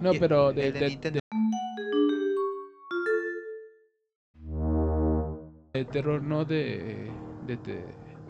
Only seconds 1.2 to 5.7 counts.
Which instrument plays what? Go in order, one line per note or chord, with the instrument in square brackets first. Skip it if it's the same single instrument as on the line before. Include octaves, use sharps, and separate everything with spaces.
[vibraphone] A3
F#5
G#4
D4
G4
C#6
F4
A4
[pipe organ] D#2